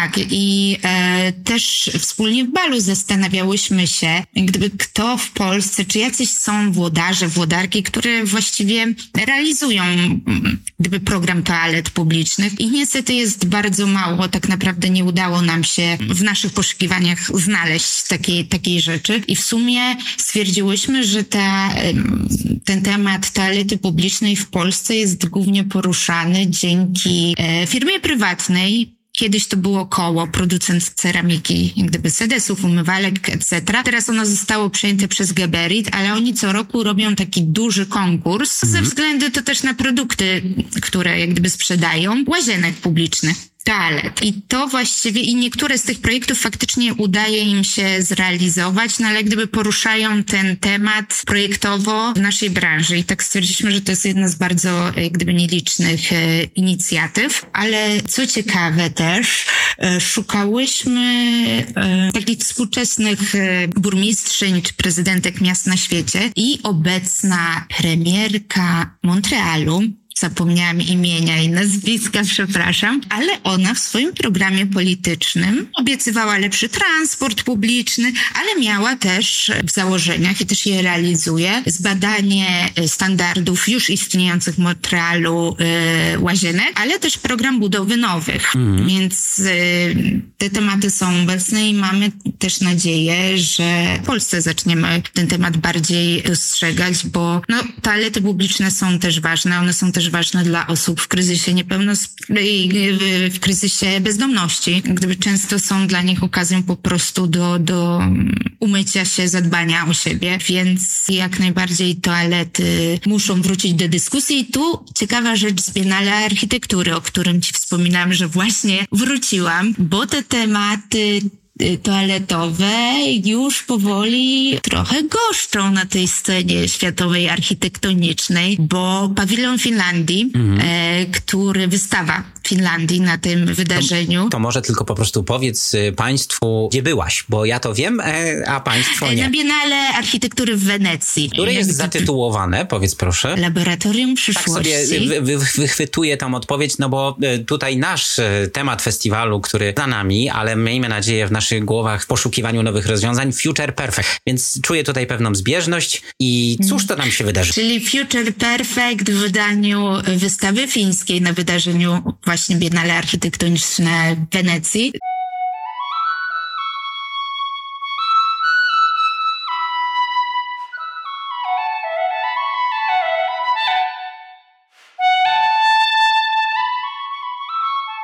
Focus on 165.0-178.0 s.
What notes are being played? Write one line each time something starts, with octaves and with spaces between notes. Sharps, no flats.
F#5
F#5
A5
B5
C#6
E6
F#6
E6
C#6
C#6
E6
E6
F#6
E6
E6
E6
B5
F#6
E6
C#6
B5
F#5
A5
A5
E5
F#5
A5
B5
C#6
B5
A5
F#5
E5
F#5
B5
B5
A5
F#5
F#5
A5
B5
C#6
C#6
B5
C#6
E6
C#6
A5